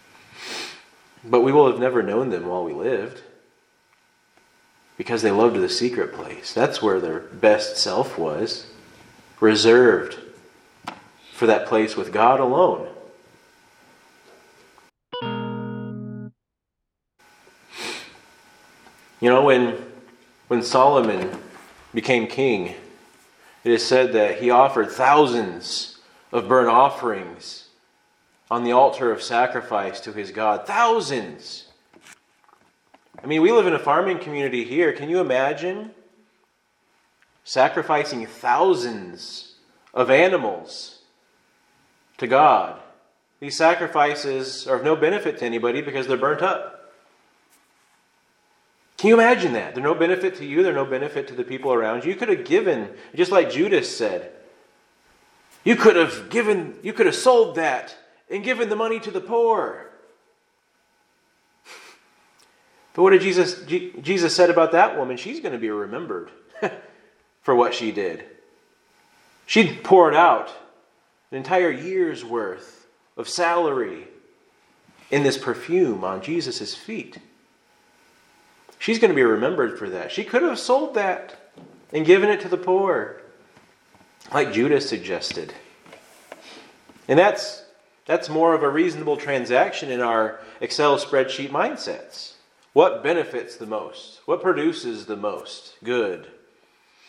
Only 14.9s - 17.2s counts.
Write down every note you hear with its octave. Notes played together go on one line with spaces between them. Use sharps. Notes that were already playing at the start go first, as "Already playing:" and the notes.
B4
B2 G#3 A#4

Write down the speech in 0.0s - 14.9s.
But we will have never known them while we lived because they loved the secret place. That's where their best self was, reserved for that place with God alone.